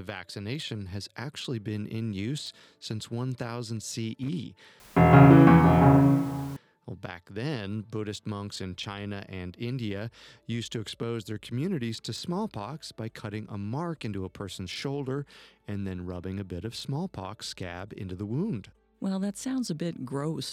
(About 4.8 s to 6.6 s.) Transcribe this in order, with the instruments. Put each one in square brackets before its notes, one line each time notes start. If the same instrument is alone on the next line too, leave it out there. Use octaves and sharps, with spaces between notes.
[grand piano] E1
C#3
E3
E2
E1
C#3